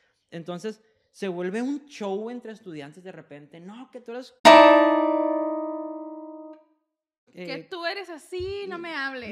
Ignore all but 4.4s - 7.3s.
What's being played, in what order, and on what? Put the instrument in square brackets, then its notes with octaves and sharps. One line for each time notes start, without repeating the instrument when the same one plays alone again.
[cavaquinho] D#4 E4 D5 A5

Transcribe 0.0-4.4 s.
Entonces, se vuelve un show entre estudiantes de repente, no, que tú eres...